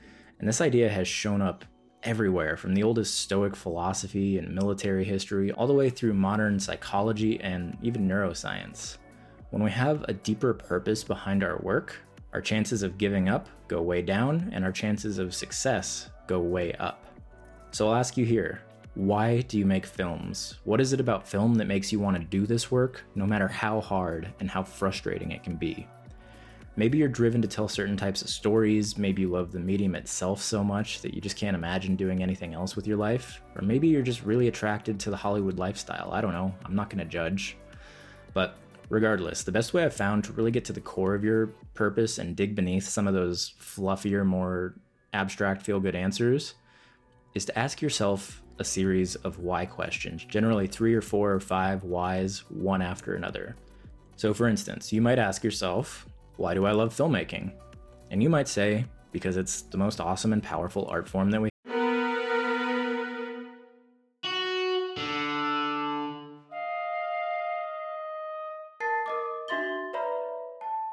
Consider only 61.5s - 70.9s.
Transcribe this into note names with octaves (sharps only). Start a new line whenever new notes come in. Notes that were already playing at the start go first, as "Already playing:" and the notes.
B3 A#4 B4
F#4
D3
D#5 F5
A#4 A5 A6 C7
A#4 D#5 D6
D4 F#4 E5 C6 A6 G7
B4 C#5 D5 E5 A#5 B5
A5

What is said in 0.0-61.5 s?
And this idea has shown up everywhere, from the oldest Stoic philosophy and military history, all the way through modern psychology and even neuroscience. When we have a deeper purpose behind our work, our chances of giving up go way down, and our chances of success go way up. So I'll ask you here why do you make films? What is it about film that makes you want to do this work, no matter how hard and how frustrating it can be? Maybe you're driven to tell certain types of stories. Maybe you love the medium itself so much that you just can't imagine doing anything else with your life. Or maybe you're just really attracted to the Hollywood lifestyle. I don't know. I'm not going to judge. But regardless, the best way I've found to really get to the core of your purpose and dig beneath some of those fluffier, more abstract, feel good answers is to ask yourself a series of why questions, generally three or four or five whys, one after another. So, for instance, you might ask yourself, why do I love filmmaking? And you might say, because it's the most awesome and powerful art form that we